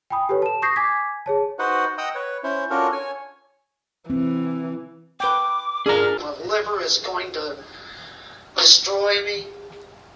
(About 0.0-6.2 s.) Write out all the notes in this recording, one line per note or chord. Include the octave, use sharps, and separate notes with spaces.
G5 G#5 B5 D#6
G4 A4 B4 C#5
A5 E7
C#6 D#6 G6 A#6 C7
G#5 D6 G#6 B6
G#4 C#5 A5
D#4 F#4 B4 C5 F#5
D#5 F#5 G5 A#5 D#6 E6
B4 C#5
C#4 E4 C5
C#4 D4 F4 F#4 A4 A#4
C#5 G#5
E3 C4
B4 G5 D6
D4 F4 G#4 A#4 A#5 F6